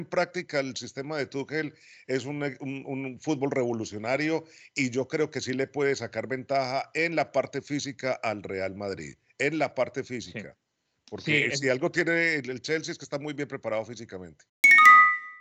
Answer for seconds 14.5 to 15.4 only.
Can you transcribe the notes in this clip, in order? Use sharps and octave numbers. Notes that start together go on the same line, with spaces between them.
C#7
A#6
D#6
B6